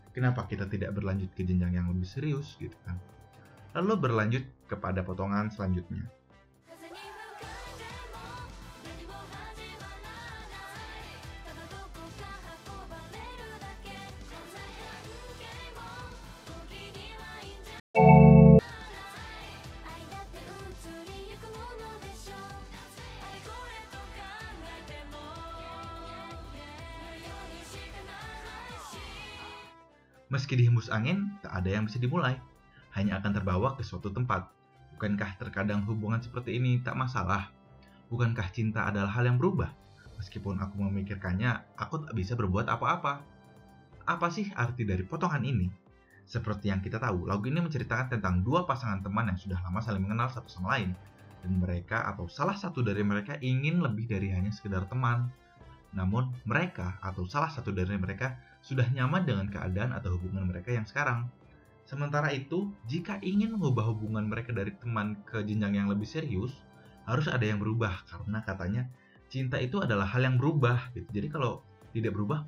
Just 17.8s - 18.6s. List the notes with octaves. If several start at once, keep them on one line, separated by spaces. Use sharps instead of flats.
D2 D3 F3 A3 F#5 A5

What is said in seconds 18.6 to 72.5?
Meski dihembus angin, tak ada yang bisa dimulai. Hanya akan terbawa ke suatu tempat. Bukankah terkadang hubungan seperti ini tak masalah? Bukankah cinta adalah hal yang berubah? Meskipun aku memikirkannya, aku tak bisa berbuat apa-apa. Apa sih arti dari potongan ini? Seperti yang kita tahu, lagu ini menceritakan tentang dua pasangan teman yang sudah lama saling mengenal satu sama lain. Dan mereka atau salah satu dari mereka ingin lebih dari hanya sekedar teman. Namun, mereka atau salah satu dari mereka sudah nyaman dengan keadaan atau hubungan mereka yang sekarang. Sementara itu, jika ingin mengubah hubungan mereka dari teman ke jenjang yang lebih serius, harus ada yang berubah karena katanya cinta itu adalah hal yang berubah gitu. Jadi kalau tidak berubah